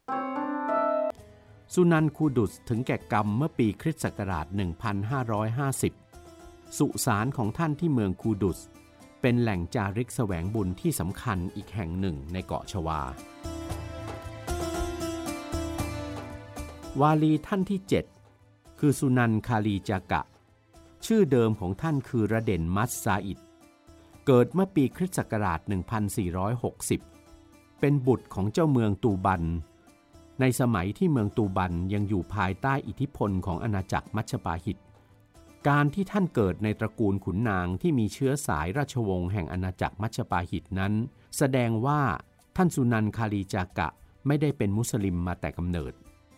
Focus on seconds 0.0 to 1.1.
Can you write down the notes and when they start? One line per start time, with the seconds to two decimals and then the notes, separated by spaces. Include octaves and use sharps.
0.08 C4 C#5
0.36 D4
0.68 D#5 E5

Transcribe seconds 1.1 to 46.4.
สุนันคูดุสถึงแก่กรรมเมื่อปีคริสต์ศักราช 1550 สุสานของท่านที่เมืองคูดุส เป็นแหล่งจาริกแสวงบุญที่สำคัญอีกแห่งหนึ่งในเกาะชวา วาลีท่านที่ 7 คือสุนันคาลีจากะชื่อเดิมของท่านคือระเด่นมัสซาอิดเกิดเมื่อปีคริสต์ศักราช 1460 เป็นบุตรของเจ้าเมืองตูบัน ในสมัยที่เมืองตูบันยังอยู่ภายใต้อิทธิพลของอาณาจักรมัชปาหิตการที่ท่านเกิดในตระกูลขุนนางที่มีเชื้อสายราชวงศ์แห่งอาณาจักรมัชปาหิตนั้นแสดงว่าท่านสุนันคาลีจากะไม่ได้เป็นมุสลิมมาแต่กำเนิด